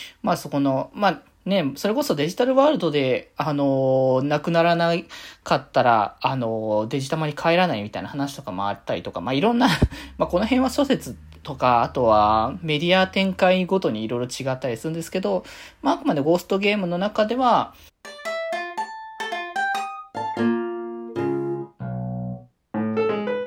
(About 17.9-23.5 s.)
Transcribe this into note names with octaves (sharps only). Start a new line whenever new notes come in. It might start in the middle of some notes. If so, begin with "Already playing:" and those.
D5
E5
F4
A5
A4
F4
G5
D#6
F5 A5
A#3 F4
C#3 G#3 F4
B1
A2
A4
G#3
B4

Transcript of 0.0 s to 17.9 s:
まあそこの、まあね、それこそデジタルワールドで、あのー、なくならなかったら、あのー、デジタマに帰らないみたいな話とかもあったりとか、まあ、いろんなまあ、この辺は諸説とか、あとはメディア展開ごとにいろいろ違ったりするんですけど、まあ、あくまでゴーストゲームの中では、